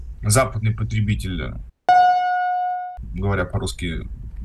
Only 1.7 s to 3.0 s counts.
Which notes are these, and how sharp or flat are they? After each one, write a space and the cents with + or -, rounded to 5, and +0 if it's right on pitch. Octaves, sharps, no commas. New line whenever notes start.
F#5 -40